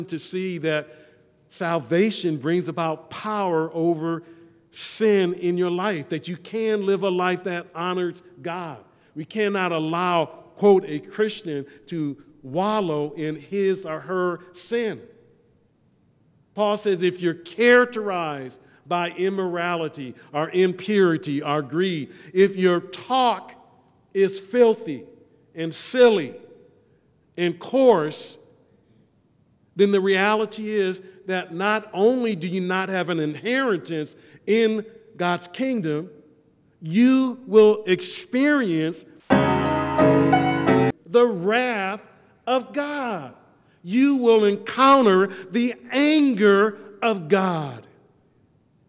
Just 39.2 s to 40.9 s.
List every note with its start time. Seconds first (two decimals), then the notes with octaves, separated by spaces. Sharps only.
39.30 E2 C#3 G#3 C#5
39.47 F#4
39.64 D#4
39.98 F#2 C#3 E3 A3 D#5
40.32 F#5
40.66 C3 F#3 A3 E5